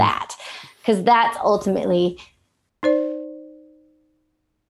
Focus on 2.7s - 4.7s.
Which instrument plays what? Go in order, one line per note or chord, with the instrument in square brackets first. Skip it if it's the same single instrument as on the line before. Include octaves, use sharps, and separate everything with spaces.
[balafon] D#4 C5 D5